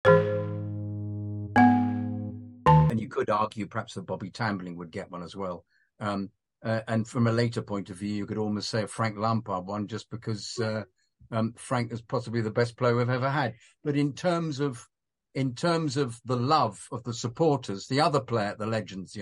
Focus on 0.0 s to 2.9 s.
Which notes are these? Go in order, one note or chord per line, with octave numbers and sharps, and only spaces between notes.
G#2 E3 G#4 C5
G#2 B3 F#5
D#2 D#3 A5